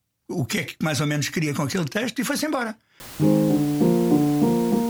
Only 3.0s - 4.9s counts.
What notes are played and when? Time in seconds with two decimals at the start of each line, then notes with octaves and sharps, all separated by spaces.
3.19 D#3 G#3 C4
3.50 D3
3.80 F3 A#3
4.11 D3
4.41 F3 A#3
4.72 A#3